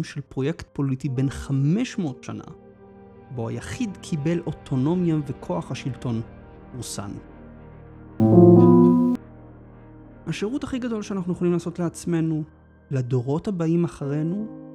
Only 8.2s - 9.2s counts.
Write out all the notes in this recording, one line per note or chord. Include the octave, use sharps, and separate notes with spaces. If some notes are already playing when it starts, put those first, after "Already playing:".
Already playing: A2
F3
B3